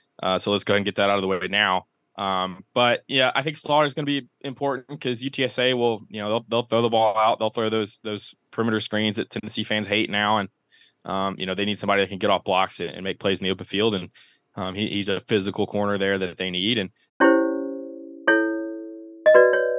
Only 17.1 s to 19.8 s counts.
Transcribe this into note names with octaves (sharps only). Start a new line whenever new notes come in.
C#4 E4 G4 C5 C#5
E4 A4 C#5
D#5
F#4 B4 D5
C#5